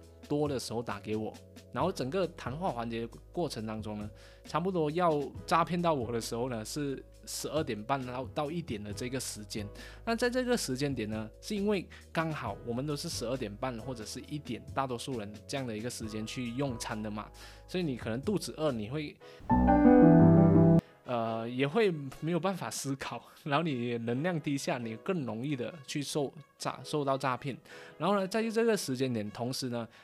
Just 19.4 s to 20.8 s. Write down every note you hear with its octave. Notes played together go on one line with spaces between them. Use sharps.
B1 A5
D4 G5
B3
E3
G2
G3
E3